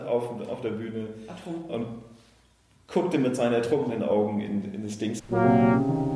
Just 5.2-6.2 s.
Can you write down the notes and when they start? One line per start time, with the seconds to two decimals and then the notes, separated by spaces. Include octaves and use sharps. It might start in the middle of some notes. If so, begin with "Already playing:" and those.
5.30 A#2 F#3 A#3
5.44 C3
5.59 C3
5.74 C#3
5.89 D#3